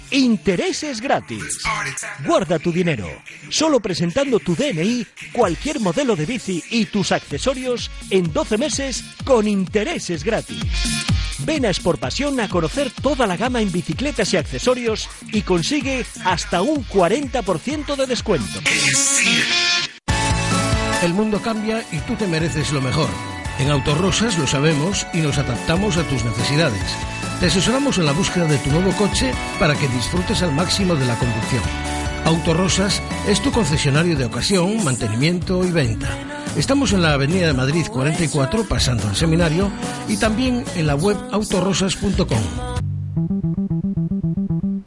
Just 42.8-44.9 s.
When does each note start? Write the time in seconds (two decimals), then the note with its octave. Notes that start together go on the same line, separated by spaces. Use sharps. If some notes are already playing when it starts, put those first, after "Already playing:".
Already playing: G2 D3
43.17 E3
43.30 G3
43.43 E3
43.57 G3
43.70 E3
43.84 G3
43.97 E3
44.11 G3
44.23 E3
44.37 G3
44.50 E3
44.63 G3